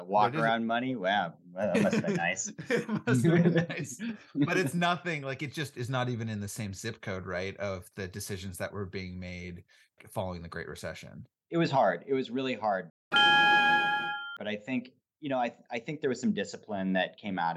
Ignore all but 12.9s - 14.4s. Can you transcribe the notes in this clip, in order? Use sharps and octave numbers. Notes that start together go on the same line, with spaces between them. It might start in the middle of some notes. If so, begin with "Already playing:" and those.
G#5 F6 G7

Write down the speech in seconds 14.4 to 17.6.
But I think, you know, I I think there was some discipline that came out